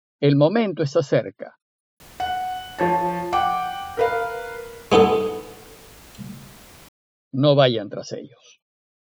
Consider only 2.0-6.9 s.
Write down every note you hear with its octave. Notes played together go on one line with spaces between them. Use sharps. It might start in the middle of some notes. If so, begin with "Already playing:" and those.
F#5
F3 C#5 A5
F#5 G5 D6
A#4 B4 F5
G#3 B3 D#4 A4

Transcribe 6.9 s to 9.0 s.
No vayan tras ellos.